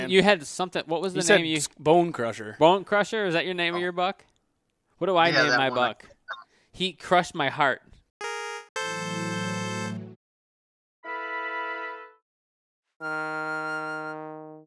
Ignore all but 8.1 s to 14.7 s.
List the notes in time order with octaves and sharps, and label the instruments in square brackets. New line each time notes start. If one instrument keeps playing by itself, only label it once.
[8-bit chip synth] G#4 A#4
[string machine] A2 E3 F#3 [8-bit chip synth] A4 C5 G6
[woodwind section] E4 A4 B4 F5 B5
[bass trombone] D#3 [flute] F6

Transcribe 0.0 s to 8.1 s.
man. You had something. What was the You name? You Bone Crusher. Bone Crusher. Is that your name of your buck? What do I Yeah, name my one I- buck? He crushed my heart